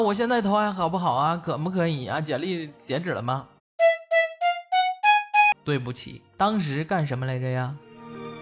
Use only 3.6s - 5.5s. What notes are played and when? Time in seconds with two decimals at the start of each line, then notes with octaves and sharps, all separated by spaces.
3.79 E5
4.11 E5
4.41 F5
4.72 F#5
5.03 G#5
5.34 G#5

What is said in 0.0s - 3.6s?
我现在投还好不好啊？可不可以啊？简历截止了吗？